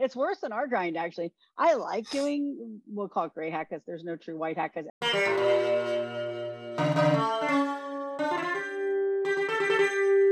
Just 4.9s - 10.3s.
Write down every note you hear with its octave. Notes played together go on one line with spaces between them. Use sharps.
A#3
G3
A2
A#2
C#3
C#3
A3
D4
C#4
D4
F4
E4
F4
G4
G4
G4
A4
G4
A4
G4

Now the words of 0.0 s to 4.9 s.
It's worse than our grind, actually. I like doing, we'll call it gray hat because there's no true white hat because